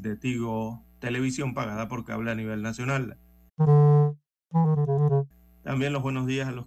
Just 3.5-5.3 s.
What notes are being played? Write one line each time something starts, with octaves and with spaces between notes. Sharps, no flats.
D#3
D3
E3
D#3
D3
C#3
D3
C#3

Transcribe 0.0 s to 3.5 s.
de Tigo Televisión pagada por cable a nivel nacional.